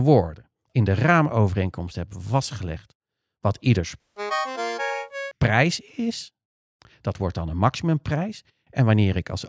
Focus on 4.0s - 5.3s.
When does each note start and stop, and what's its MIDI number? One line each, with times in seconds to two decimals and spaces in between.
4.18 4.30 56
4.31 4.45 75
4.31 4.45 79
4.31 4.45 85
4.45 4.56 60
4.57 4.78 58
4.57 4.78 65
4.79 5.02 70
4.79 5.02 73
4.79 5.02 80
5.13 5.28 73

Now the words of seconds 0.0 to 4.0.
woorden, in de raamovereenkomst hebben we vastgelegd wat ieders